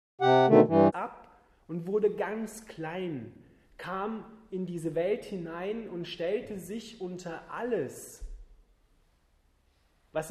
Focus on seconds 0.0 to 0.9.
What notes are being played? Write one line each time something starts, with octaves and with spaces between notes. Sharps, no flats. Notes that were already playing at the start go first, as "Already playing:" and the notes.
C3 G4 F#5
B2 D3 D#3 A3
G2 E3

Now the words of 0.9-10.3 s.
ab und wurde ganz klein, kam in diese Welt hinein und stellte sich unter alles, was